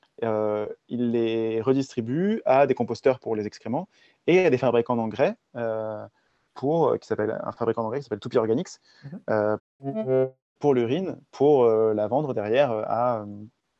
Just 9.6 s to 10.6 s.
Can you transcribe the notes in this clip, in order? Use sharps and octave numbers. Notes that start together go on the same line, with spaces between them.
C#3
A3
C3